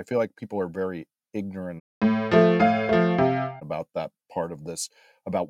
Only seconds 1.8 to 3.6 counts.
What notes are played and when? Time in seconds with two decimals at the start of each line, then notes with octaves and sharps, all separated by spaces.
2.02 A2
2.31 F3 A3
2.60 A2 F5
2.89 F3 A3
3.18 C3